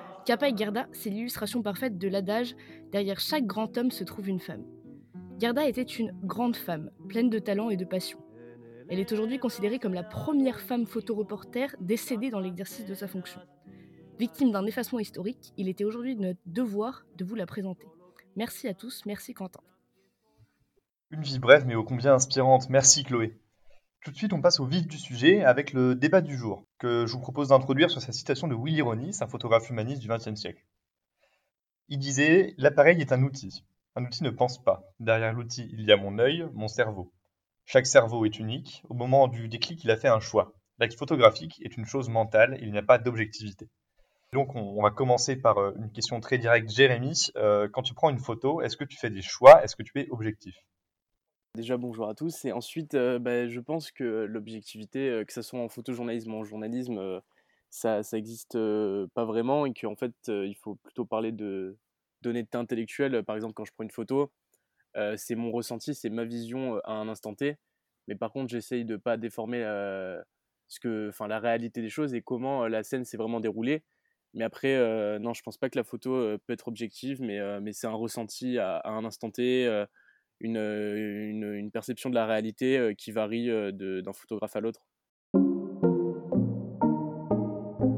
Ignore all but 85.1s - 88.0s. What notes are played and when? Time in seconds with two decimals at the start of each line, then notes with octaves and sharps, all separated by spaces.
85.34 G3 C#4 F4
85.83 F3 C4 F4 A#4
86.32 A#2 G3 C4
86.81 D#3 A#3 D#4 A#4
87.30 A#2 G#3 D#4 G#4
87.79 A#2 G#3 C4